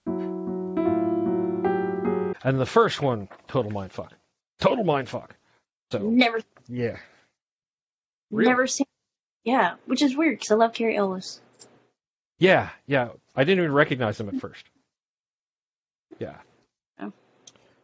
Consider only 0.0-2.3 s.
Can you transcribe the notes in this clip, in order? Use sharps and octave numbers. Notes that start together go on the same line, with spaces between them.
F#3 E4
F#3
E4
A2 F4
F#3
F#3 G4
F#3 G#4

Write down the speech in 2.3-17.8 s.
And the first one, total mindfuck, total mindfuck. So Never, yeah, Really? never seen. Yeah, which is weird because I love Cary Elwes. yeah yeah. I didn't even recognize him at first. Yeah. Oh.